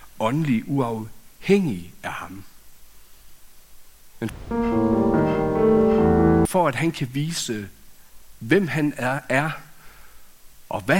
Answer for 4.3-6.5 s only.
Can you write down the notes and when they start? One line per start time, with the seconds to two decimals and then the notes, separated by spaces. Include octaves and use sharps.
4.51 A#3
4.72 A2
4.93 G3
5.14 D#3
5.34 D#3
5.55 A3
5.76 G3
5.98 E2
6.19 E3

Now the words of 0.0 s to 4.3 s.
åndeligt uafhængige af ham. Men